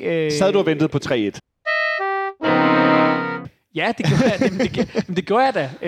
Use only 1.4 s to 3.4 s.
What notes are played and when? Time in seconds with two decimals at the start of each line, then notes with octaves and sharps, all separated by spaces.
1.66 D#5 E5
2.00 G4
2.43 C#3 F3 B3 C4 D#4 A#4